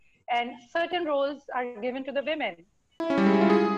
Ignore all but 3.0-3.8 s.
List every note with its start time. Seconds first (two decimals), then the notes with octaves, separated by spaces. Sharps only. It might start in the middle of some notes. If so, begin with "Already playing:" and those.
Already playing: E4
3.10 C#4
3.18 G3
3.26 G#3
3.34 E4
3.41 F4
3.50 G#4